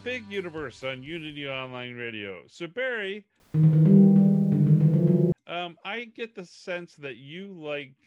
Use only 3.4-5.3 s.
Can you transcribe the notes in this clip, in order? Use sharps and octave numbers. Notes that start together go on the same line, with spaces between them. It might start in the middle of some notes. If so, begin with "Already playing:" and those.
D#3
E3
D#3
G3
G#3
D3
D#3
E3
F3
F#3